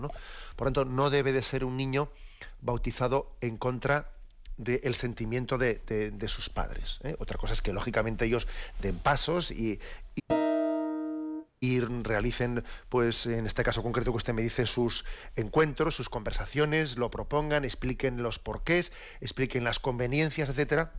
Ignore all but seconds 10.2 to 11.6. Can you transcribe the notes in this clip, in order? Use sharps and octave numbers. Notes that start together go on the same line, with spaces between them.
D#4 A#4 E5